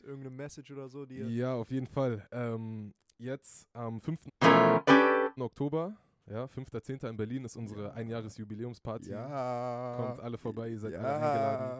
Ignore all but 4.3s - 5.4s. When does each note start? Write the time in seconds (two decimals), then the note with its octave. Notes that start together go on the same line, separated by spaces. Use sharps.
4.41 B2 E3 F3 A3 C#4 A#4
4.87 C#4 G4 A4 B4 D5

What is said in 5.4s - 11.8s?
Oktober Ja, 5.10. in Berlin ist unsere Einjahresjubiläumsparty. Ja. Kommt alle vorbei, ihr seid alle eingeladen.